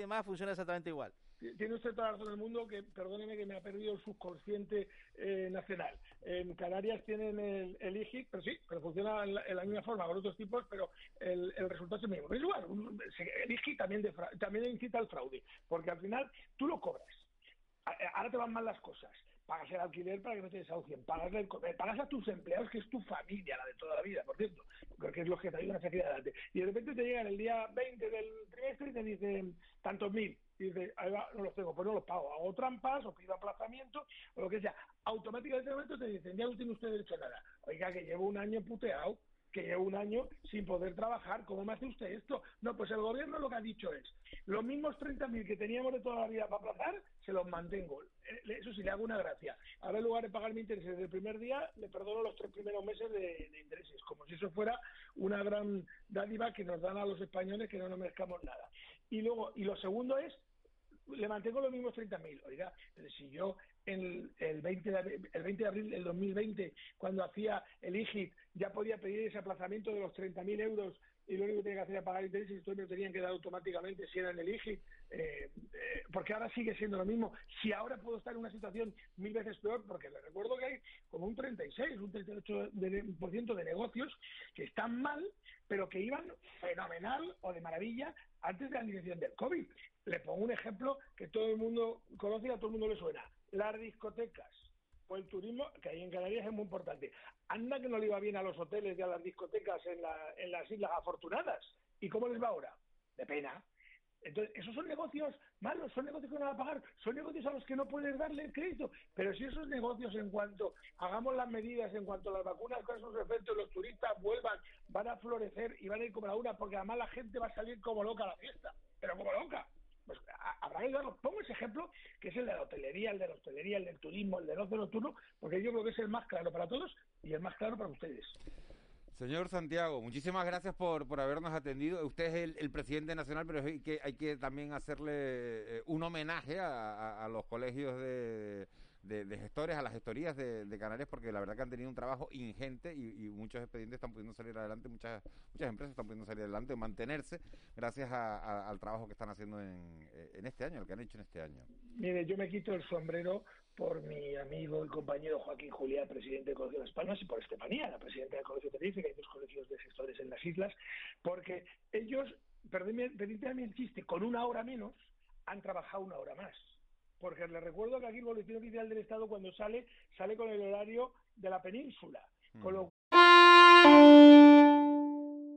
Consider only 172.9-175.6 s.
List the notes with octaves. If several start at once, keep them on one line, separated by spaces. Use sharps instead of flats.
F4
D4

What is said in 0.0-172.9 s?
demás funciona exactamente igual. Tiene usted toda la razón del mundo, que perdóneme que me ha perdido el subconsciente eh, nacional. En Canarias tienen el, el IGIC, pero sí, pero funciona en la, misma forma, con otros tipos, pero el, resultado es el mismo. Es igual, el IGIC también, también incita al fraude, porque al final tú lo cobras. Ahora te van mal las cosas pagas el alquiler para que no te desahucien, pagas, el, a tus empleados, que es tu familia, la de toda la vida, por cierto, porque es lo que te ayuda a salir adelante. Y de repente te llegan el día 20 del trimestre y te dicen tantos mil y dice, ahí va, no los tengo, pues no los pago, hago trampas o pido aplazamiento o lo que sea. Automáticamente te dicen, ya no tiene usted derecho a nada. Oiga, que llevo un año puteado, que llevo un año sin poder trabajar, ¿cómo me hace usted esto? No, pues el gobierno lo que ha dicho es, los mismos 30.000 que teníamos de toda la vida para aplazar, se los mantengo. Eh, eso sí, le hago una gracia. Ahora, en lugar de pagar mi interés desde el primer día, le perdono los tres primeros meses de, de, intereses, como si eso fuera una gran dádiva que nos dan a los españoles que no nos merezcamos nada. Y luego, y lo segundo es le mantengo los mismos 30.000. Oiga, si yo el, el, 20 de, el 20 de abril del 2020, cuando hacía el IGIT, ya podía pedir ese aplazamiento de los 30.000 euros y lo único que tenía que hacer era pagar intereses y esto me lo tenían que dar automáticamente si era en el IGIT, eh, eh, porque ahora sigue siendo lo mismo. Si ahora puedo estar en una situación mil veces peor, porque le recuerdo que hay como un 36, un 38% de, de negocios que están mal, pero que iban fenomenal o de maravilla antes de la iniciación del COVID. Le pongo un ejemplo que todo el mundo conoce y a todo el mundo le suena. Las discotecas o el turismo, que ahí en Canarias es muy importante. Anda que no le iba bien a los hoteles y a las discotecas en, las Islas Afortunadas. ¿Y cómo les va ahora? De pena. Entonces, esos son negocios malos, son negocios que no van a pagar, son negocios a los que no puedes darle crédito. Pero si esos negocios, en cuanto hagamos las medidas, en cuanto las vacunas con sus efectos, los turistas vuelvan, van a florecer y van a ir como la una, porque además la gente va a salir como loca a la fiesta, pero como loca. Pues habrá que ayudarlos. Pongo ese ejemplo, que es el de la hotelería, el de la hostelería, el del turismo, el del ocio nocturno, porque yo creo que es el más claro para todos y el más claro para ustedes. Señor Santiago, muchísimas gracias por, por habernos atendido. Usted es el, presidente nacional, pero hay que, hay que también hacerle eh, un homenaje a, los colegios de, de, gestores, a las gestorías de, Canarias, porque la verdad que han tenido un trabajo ingente y, muchos expedientes están pudiendo salir adelante, muchas muchas empresas están pudiendo salir adelante, mantenerse gracias al trabajo que están haciendo en, en este año, el que han hecho en este año. Mire, yo me quito el sombrero por mi amigo y compañero Joaquín Julián, presidente del Colegio de Las Palmas, y por Estefanía, la presidenta del Colegio de Tenerife, que hay dos colegios de gestores en las islas, porque ellos, permítanme el chiste, con una hora menos han trabajado una hora más. Porque les recuerdo que aquí el Boletín Oficial del Estado, cuando sale, sale con el horario de la península. Con lo mm.